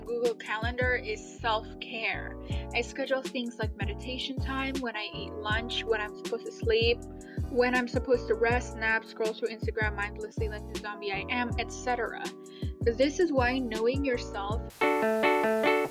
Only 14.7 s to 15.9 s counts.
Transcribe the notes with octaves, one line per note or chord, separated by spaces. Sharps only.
D4 F#4 A4
A3
D4 F#4 A4
A3
D4 F#4 A4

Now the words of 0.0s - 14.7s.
Google Calendar is self care. I schedule things like meditation time, when I eat lunch, when I'm supposed to sleep, when I'm supposed to rest, nap, scroll through Instagram mindlessly like the zombie I am, etc. This is why knowing yourself